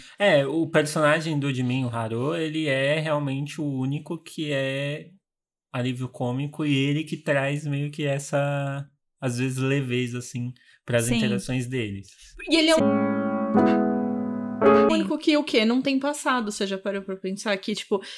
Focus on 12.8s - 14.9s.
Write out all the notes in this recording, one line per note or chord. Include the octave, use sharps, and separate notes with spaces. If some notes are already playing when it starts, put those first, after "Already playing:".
Already playing: A2 G#3 C#4
G#3 B3 E4
A3 C#4 G#4